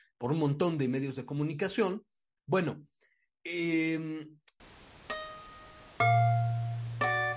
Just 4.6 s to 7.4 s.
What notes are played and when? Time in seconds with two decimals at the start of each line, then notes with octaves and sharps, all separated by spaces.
5.10 D#5
6.00 A#2 F5
7.01 F#4 D5